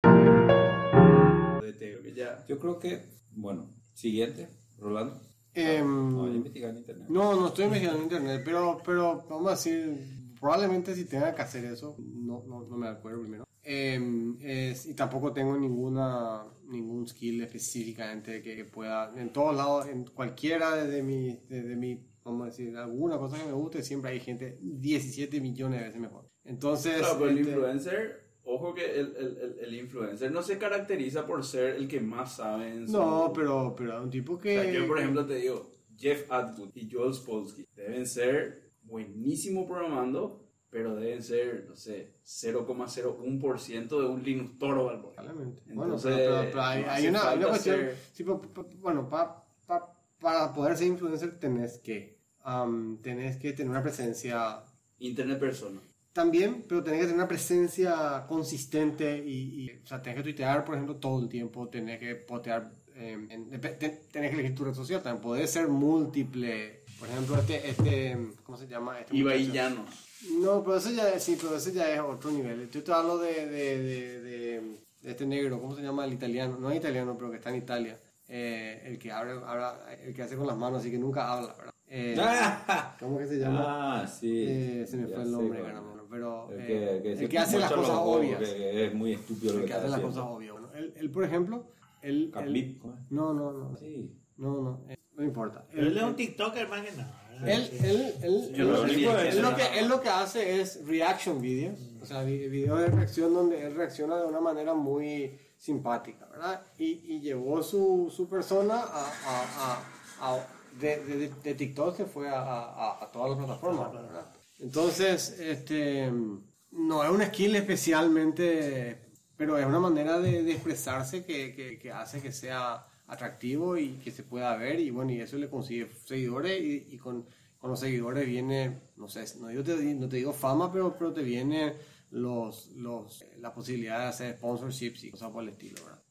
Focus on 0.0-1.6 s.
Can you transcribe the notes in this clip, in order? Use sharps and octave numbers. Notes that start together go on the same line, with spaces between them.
C2 A#2 F3 A#4
A#4
C#5
D#2 C#3 F3